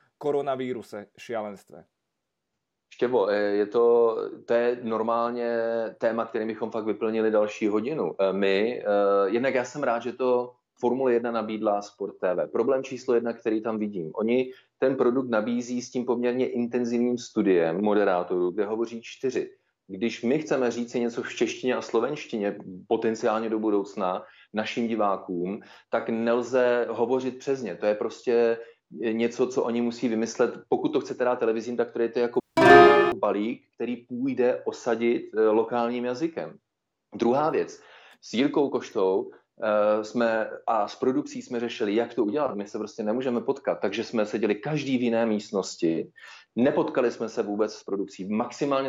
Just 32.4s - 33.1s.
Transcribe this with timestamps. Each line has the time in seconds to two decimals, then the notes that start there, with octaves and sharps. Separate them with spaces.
32.57 E4
32.61 G3
32.65 F4
32.70 G#4